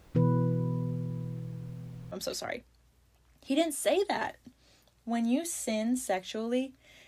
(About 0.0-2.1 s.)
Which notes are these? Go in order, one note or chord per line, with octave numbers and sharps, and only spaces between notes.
B2 E3 B4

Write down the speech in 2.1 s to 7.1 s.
I'm so sorry. He didn't say that. When you sin sexually,